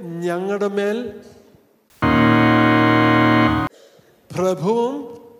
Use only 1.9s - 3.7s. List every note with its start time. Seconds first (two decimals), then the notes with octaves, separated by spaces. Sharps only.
2.02 D#2 A#2 C#4 D#4 F#5 C6